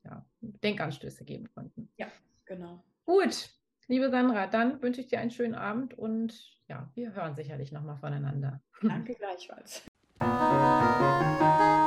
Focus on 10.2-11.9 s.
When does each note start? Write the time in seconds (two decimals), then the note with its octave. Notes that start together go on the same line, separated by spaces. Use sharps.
10.21 A#2 B3
10.40 D#4
10.51 C#3
10.60 B3
10.80 A#2 A#4
11.00 C#3 F4
11.19 D#3 C#5
11.40 D#3 D#4
11.59 G#4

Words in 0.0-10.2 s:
ja, Denkanstöße geben konnten. Ja, genau. Gut, liebe Sandra, dann wünsche ich dir einen schönen Abend und ja, wir hören sicherlich nochmal voneinander. Danke gleichfalls.